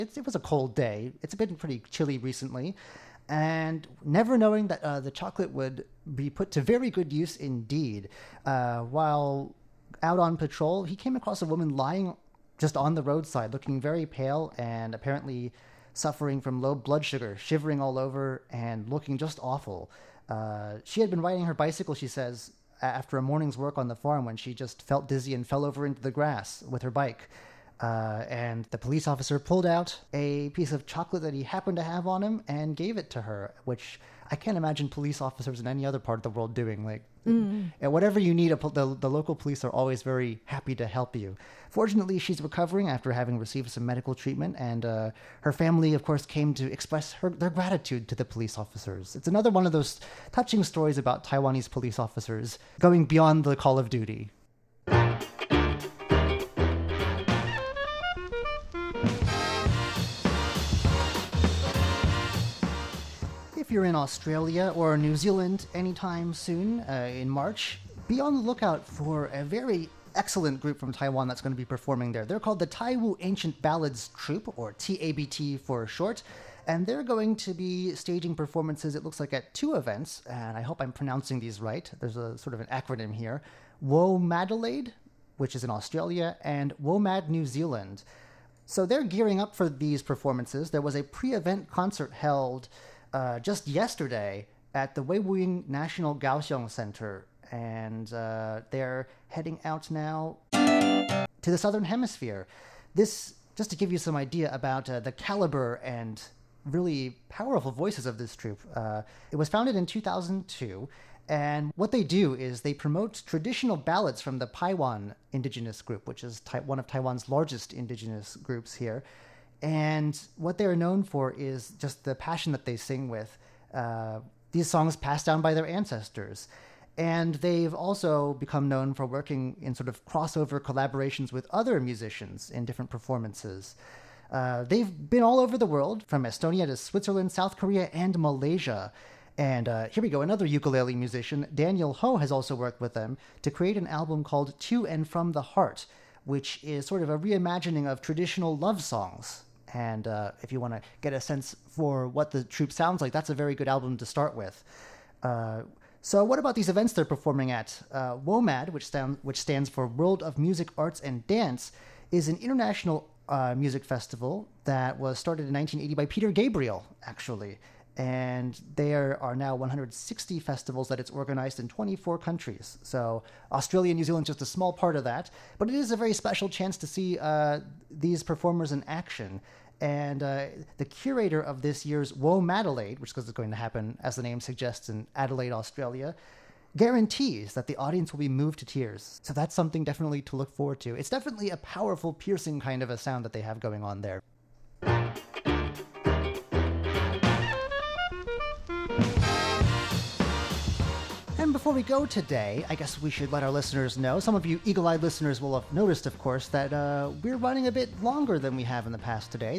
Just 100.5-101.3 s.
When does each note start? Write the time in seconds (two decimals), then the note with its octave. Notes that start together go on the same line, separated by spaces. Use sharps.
100.53 C3 G3 B3 D4 F5
100.67 E5
100.81 F5
101.09 C3 G3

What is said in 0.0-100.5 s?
It, it was a cold day. It's been pretty chilly recently. and never knowing that uh, the chocolate would be put to very good use indeed. Uh, while out on patrol, he came across a woman lying just on the roadside, looking very pale and apparently suffering from low blood sugar, shivering all over and looking just awful. Uh, she had been riding her bicycle, she says, after a morning's work on the farm when she just felt dizzy and fell over into the grass with her bike. Uh, and the police officer pulled out a piece of chocolate that he happened to have on him and gave it to her, which I can't imagine police officers in any other part of the world doing. Like, mm. whatever you need, the, the local police are always very happy to help you. Fortunately, she's recovering after having received some medical treatment, and uh, her family, of course, came to express her, their gratitude to the police officers. It's another one of those touching stories about Taiwanese police officers going beyond the call of duty. You're in Australia or New Zealand anytime soon uh, in March, be on the lookout for a very excellent group from Taiwan that's going to be performing there. They're called the Taiwu Ancient Ballads Troupe, or TABT for short. And they're going to be staging performances, it looks like, at two events. And I hope I'm pronouncing these right. There's a sort of an acronym here WOMADelaide, which is in Australia, and WOMAD New Zealand. So they're gearing up for these performances. There was a pre event concert held uh, just yesterday at the Weiwuying National Kaohsiung Center, and uh, they're heading out now